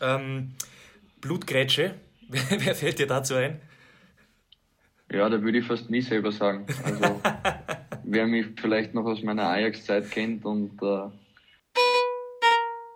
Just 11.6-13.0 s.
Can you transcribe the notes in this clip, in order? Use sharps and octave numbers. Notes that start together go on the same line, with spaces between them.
B4
A#4